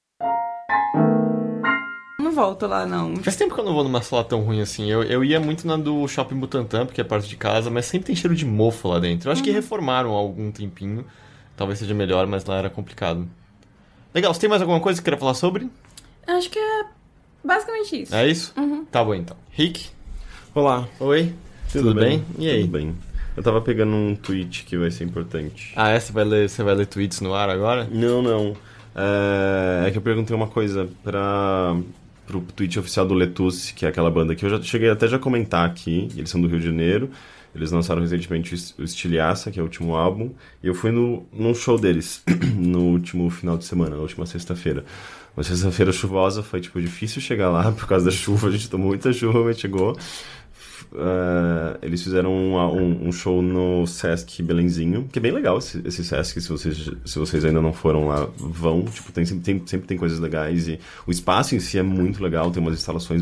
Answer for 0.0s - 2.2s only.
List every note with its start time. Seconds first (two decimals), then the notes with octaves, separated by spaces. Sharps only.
0.20 F5 A#5
0.69 G#5 A#5 C6 A6 B6
0.94 D#3 A3 B3
1.63 C6 F6 A#6 C7 F7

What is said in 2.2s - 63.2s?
não volto lá não. Faz tempo que eu não vou numa sala tão ruim assim. Eu, eu ia muito na do Shopping Butantã, porque é parte de casa, mas sempre tem cheiro de mofo lá dentro. Eu acho uhum. que reformaram há algum tempinho. Talvez seja melhor, mas lá era complicado. Legal, você tem mais alguma coisa que queira falar sobre? Acho que é basicamente isso. É isso? Uhum. Tá bom então. Rick? Olá. Oi. Tudo, Tudo bem? bem? E aí? Tudo bem. Eu tava pegando um tweet que vai ser importante. Ah, é? Você vai ler, você vai ler tweets no ar agora? Não, não. É, é que eu perguntei uma coisa pra, pro tweet oficial do Letus, que é aquela banda que eu já cheguei até já comentar aqui. Eles são do Rio de Janeiro. Eles lançaram recentemente o Estilhaça, que é o último álbum. E eu fui no, num show deles no último final de semana, na última sexta-feira. Uma sexta-feira chuvosa, foi tipo difícil chegar lá por causa da chuva. A gente tomou muita chuva, mas chegou uh, eles fizeram um, um, um, show no Sesc Belenzinho, que é bem legal esse, esse Sesc, se vocês, se vocês ainda não foram lá, vão, tipo, tem, sempre, tem, sempre tem coisas legais e o espaço em si é muito legal, tem umas instalações